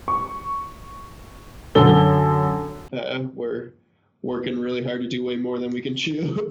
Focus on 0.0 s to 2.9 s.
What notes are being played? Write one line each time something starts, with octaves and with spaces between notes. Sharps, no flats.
C#6
F#2 D3 A4 G7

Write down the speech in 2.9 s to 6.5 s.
Uh, we're working really hard to do way more than we can chew.